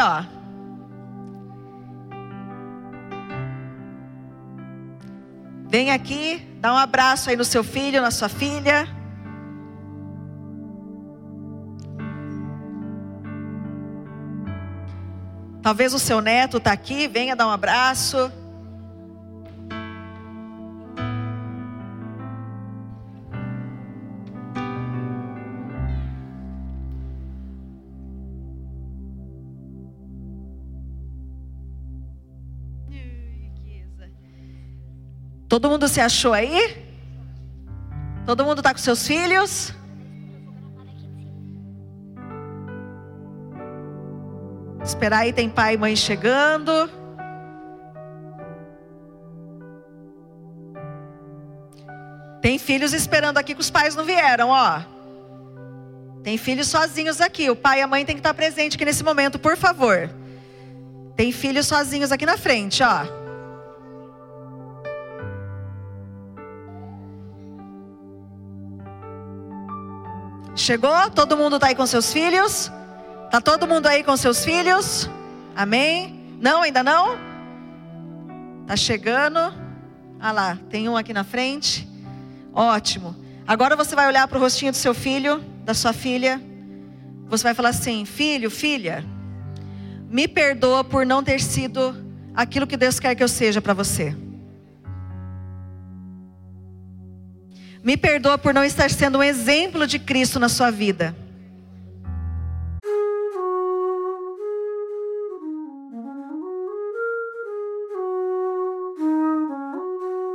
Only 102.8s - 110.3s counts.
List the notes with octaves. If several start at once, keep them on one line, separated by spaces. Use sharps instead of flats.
G#4
G#4
F#4
G#4
G#4
F#4
D#4
C#4
A#3
C#4
C#4
D#4
F#4
G#4
A#4
A#4
G#4
G#4
F#4
D#4
C#4
F#4
F#4